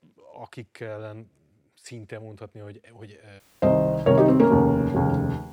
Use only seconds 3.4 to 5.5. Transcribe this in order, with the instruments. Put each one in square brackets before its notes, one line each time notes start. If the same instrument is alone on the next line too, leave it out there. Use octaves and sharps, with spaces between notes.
[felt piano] C2 C3 D#3 C5 D#5
C2 C3 D#3 A#4 C#5
D#4 G4
C4
A#3 C#4
F1 D#2 C#3
F1 D#2 C#3